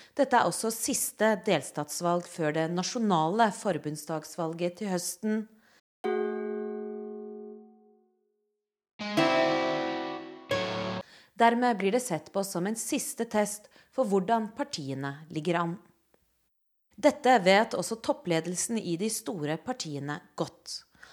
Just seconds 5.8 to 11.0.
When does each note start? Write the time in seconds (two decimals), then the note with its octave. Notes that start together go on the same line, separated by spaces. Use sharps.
6.04 A3 F#4 G#4 F#5
9.01 G#3
9.17 C4 E4 F#4 D5
10.51 A2 F#3 C#5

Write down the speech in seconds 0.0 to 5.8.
Dette er også siste delstatsvalg før det nasjonale forbundsdagsvalget til høsten.